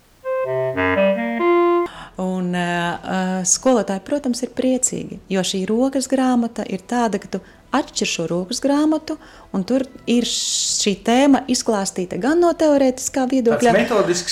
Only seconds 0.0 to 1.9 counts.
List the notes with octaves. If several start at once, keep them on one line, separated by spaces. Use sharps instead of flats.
C5
C3
F#2
G3
A#3
F4